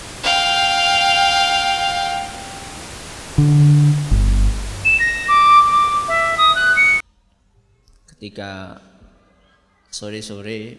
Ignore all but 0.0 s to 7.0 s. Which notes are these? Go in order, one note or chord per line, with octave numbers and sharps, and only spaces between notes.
F5 G5
D3
G1
E7
A#6
D6
D6
E5
D#6
F#6
C#7